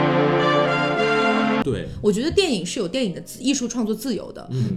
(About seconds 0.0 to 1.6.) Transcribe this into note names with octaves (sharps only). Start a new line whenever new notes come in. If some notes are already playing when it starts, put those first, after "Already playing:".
Already playing: D3 F3 C4
D5
F5
D3 A3 C4 F5